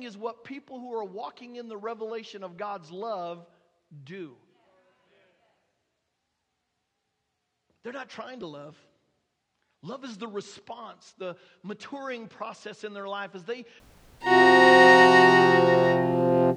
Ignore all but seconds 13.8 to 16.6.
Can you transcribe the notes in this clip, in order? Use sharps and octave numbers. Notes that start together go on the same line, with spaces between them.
C3 F3 F#4 A#5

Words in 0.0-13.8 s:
is what people who are walking in the revelation of God's love do. They're not trying to love. Love is the response, the maturing process in their life as they